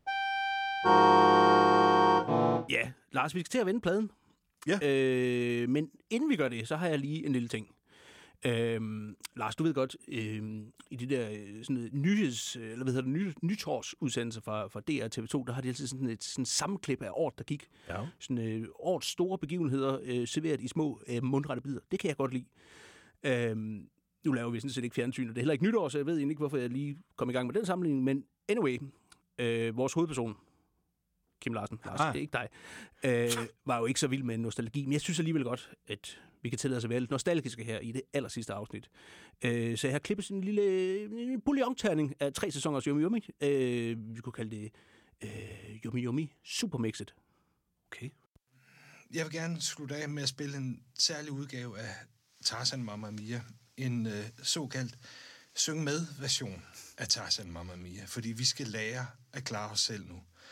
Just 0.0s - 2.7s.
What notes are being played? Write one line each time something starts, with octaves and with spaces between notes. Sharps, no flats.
G5
G#2 F3 F#4 A#4 G6
A#2 D3 E3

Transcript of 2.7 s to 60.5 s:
Ja, Lars, vi skal til at vende pladen. Ja. Øh, men inden vi gør det, så har jeg lige en lille ting. Øhm, Lars, du ved godt, øhm, i de der øh, sådan nyheds, eller hvad hedder det, ny, nytårsudsendelser fra, fra DR og TV2, der har de altid sådan et sådan sammenklip af året, der gik. Ja. Sådan øh, årets store begivenheder øh, serveret i små øh, mundrette bidder. Det kan jeg godt lide. Øhm, nu laver vi sådan set ikke fjernsyn, og det er heller ikke nytår, så jeg ved egentlig ikke, hvorfor jeg lige kom i gang med den sammenligning. Men anyway, øh, vores hovedperson, Kim Larsen, Lars, Ah. det er ikke dig, øh, var jo ikke så vild med nostalgi. Men jeg synes alligevel godt, at vi kan tillade os at være lidt nostalgiske her i det aller sidste afsnit. Øh, så jeg har klippet sådan en lille bouillon-terning af tre sæsoners Yummy Yummy. Øh, vi kunne kalde det øh, Yummy Yummy Supermixet. Okay. Jeg vil gerne slutte af med at spille en særlig udgave af Tarzan Mamma Mia. En øh, såkaldt syng med version af Tarzan Mamma Mia. Fordi vi skal lære at klare os selv nu.